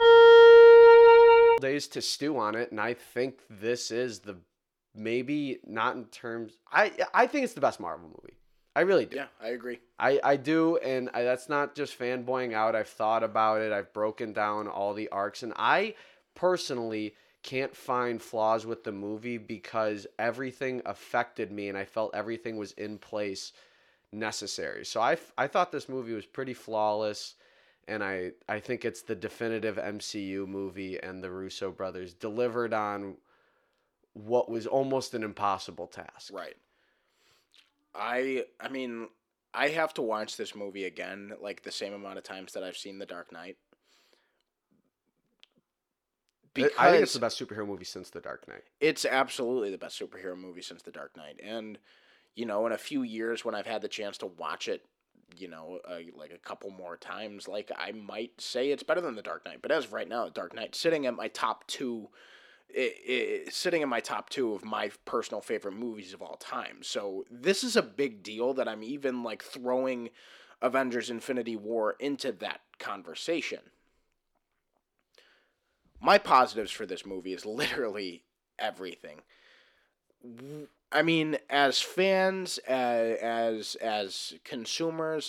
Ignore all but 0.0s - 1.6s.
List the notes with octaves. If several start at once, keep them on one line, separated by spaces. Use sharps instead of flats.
A#4